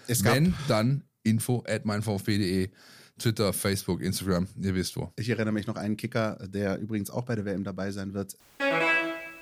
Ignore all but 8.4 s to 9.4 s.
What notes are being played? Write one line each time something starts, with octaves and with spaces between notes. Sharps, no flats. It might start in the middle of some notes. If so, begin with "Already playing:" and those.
C#4
E3
E4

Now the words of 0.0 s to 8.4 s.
Es gab- Wenn, dann info at meinvfb.de, Twitter, Facebook, Instagram, ihr wisst wo. Ich erinnere mich noch einen Kicker, der übrigens auch bei der WM dabei sein wird,